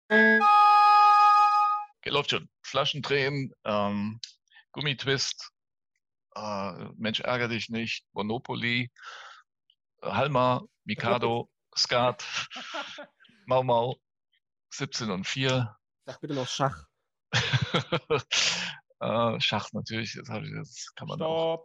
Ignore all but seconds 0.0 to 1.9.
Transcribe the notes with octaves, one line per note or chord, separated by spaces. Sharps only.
A3 G#6
G#5 D#6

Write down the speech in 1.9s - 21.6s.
Okay, läuft schon. Flaschendrehen, ähm, Gummitwist, äh, Mensch ärger dich nicht, Monopoly, Halma, Mikado, Skat, Mau Mau, 17 und 4, Sag bitte noch Schach. äh, Schach natürlich, das, ich, das kann man auch.